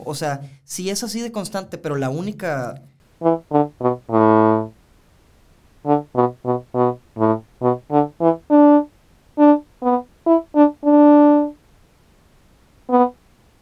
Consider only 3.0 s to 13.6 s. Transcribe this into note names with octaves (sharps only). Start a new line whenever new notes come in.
E3
D3
B2
A2
D3
B2
B2
B2
A2
B2
D3
E3
D4
D4
B3
E4
D4
D4
B3